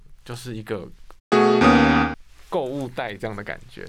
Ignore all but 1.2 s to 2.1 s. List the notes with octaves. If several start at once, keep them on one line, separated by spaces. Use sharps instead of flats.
B2 A3 F#4 G#4
D#2 A#3 B3 C#4 D#6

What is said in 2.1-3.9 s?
购物袋这样的感觉。